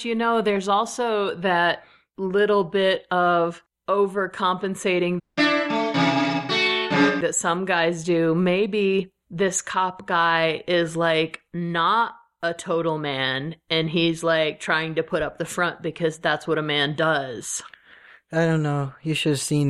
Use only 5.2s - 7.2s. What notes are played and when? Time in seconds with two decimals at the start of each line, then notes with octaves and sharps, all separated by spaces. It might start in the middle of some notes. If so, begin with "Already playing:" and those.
5.37 D4 E4
5.70 A3
5.94 C3 E3
6.49 A3 F#4
6.90 F#2 C#3 F3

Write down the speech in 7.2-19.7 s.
that some guys do. Maybe this cop guy is like not a total man and he's like trying to put up the front because that's what a man does. I don't know. You should have seen